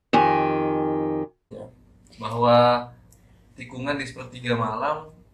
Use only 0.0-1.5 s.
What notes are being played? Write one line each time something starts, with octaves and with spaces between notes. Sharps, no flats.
F2 D#3 G4 G#5